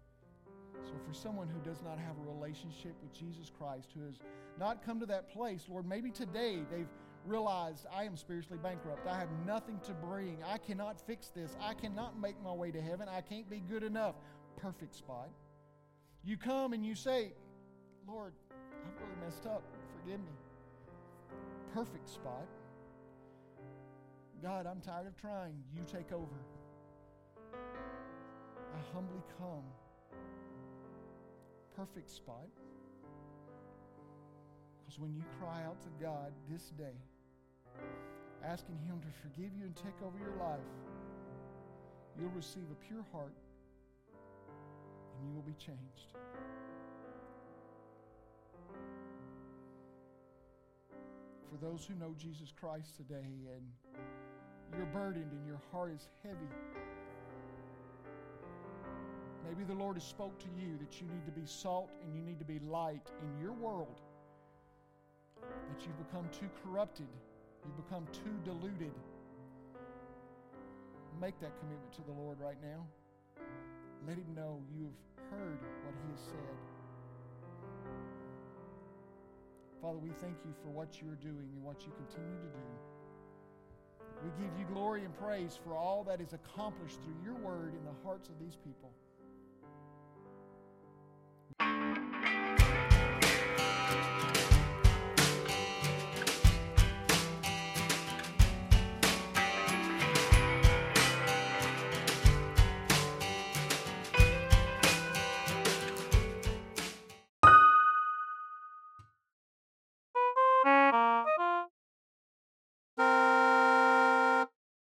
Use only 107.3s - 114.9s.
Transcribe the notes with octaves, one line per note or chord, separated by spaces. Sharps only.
D#6 F#6
B4
C5
C#4
A#3
D#5
F4
C4 A#4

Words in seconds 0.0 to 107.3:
So, for someone who does not have a relationship with Jesus Christ, who has not come to that place, Lord, maybe today they've realized I am spiritually bankrupt. I have nothing to bring. I cannot fix this. I cannot make my way to heaven. I can't be good enough. Perfect spot. You come and you say, Lord, I've really messed up. Forgive me. Perfect spot. God, I'm tired of trying. You take over. I humbly come. Perfect spot. Because when you cry out to God this day, asking Him to forgive you and take over your life, you'll receive a pure heart and you will be changed. For those who know Jesus Christ today and you're burdened and your heart is heavy, maybe the Lord has spoke to you that you need to be salt and you need to be light in your world, that you've become too corrupted, you've become too deluded. Make that commitment to the Lord right now. Let Him know you've heard what He has said. Father, we thank you for what you're doing and what you continue to do. We give you glory and praise for all that is accomplished through your word in the hearts of these people.